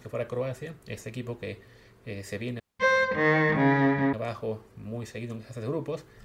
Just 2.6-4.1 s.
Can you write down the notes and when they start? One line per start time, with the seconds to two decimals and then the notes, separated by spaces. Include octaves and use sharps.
2.81 C5
3.15 D#3
3.56 C#3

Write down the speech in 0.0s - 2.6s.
que fuera Croacia, este equipo que eh, se viene